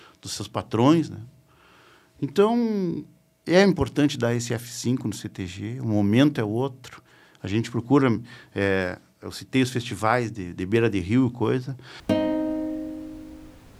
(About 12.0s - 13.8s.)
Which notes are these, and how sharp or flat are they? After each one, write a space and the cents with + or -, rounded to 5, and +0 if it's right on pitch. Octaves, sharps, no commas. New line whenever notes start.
C4 +0 D#4 +0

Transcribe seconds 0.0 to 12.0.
dos seus patrões, né? Então, é importante dar esse F5 no CTG, o momento é outro. A gente procura, é, eu citei os festivais de, de beira de rio e coisa,